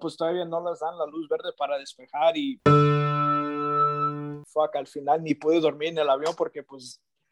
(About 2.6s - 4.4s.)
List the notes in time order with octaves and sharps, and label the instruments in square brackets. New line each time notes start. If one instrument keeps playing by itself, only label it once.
[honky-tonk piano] D3 [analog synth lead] E6